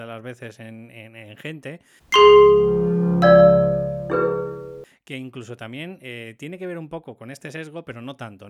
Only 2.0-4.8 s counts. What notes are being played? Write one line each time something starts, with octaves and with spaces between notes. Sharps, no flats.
C#2 F3 G#4 C6 C7
D5 F5 E6
E4 G#4 B4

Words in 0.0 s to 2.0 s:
de las veces en, gente,